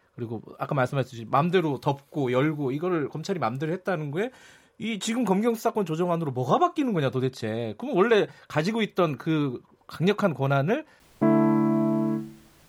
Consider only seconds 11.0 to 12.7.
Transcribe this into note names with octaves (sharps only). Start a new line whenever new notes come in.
D3 A3 E4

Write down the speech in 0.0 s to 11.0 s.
그리고 아까 말씀하셨듯이 마음대로 덮고 열고 이거를 검찰이 마음대로 했다는 거에 이 지금 검경 수사권 조정안으로 뭐가 바뀌는 거냐 도대체. 그럼 원래 가지고 있던 그 강력한 권한을